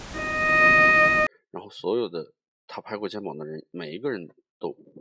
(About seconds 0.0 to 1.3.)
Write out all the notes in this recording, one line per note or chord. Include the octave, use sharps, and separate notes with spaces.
D#5